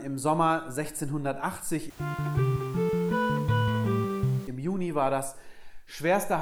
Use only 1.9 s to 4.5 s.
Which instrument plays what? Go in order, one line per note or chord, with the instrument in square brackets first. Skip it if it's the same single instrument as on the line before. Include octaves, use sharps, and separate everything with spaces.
[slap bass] D3 [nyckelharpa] F4
[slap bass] D3
[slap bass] C3 [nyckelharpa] G4
[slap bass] C3
[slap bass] F3 [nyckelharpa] A4
[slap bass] F3
[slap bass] A3 [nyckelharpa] B4
[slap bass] D3
[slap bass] A2 [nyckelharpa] B4
[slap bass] A2
[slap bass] G3 [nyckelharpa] G4
[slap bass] G3
C3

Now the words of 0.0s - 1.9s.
im Sommer 1680,